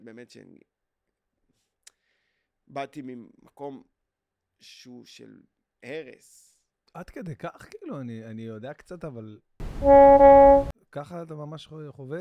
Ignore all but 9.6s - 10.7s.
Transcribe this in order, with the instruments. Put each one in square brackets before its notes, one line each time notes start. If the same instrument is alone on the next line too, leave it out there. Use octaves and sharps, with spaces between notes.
[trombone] C#4
C#4